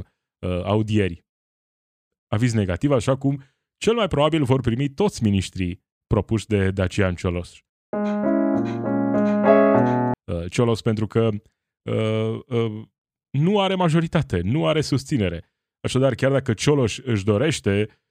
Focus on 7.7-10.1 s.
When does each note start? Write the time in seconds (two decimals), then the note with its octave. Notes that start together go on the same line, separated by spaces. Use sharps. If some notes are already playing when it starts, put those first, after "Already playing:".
7.93 G#3
8.23 C#4 E4
8.54 A#2
8.84 G#3 C#4
9.14 G#3
9.44 C#4 G#4 C#5 E5
9.74 B2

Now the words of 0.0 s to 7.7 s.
uh, audieri? Aviz negativ, așa cum cel mai probabil vor primi toți miniștrii propuși de Dacian Ciolos.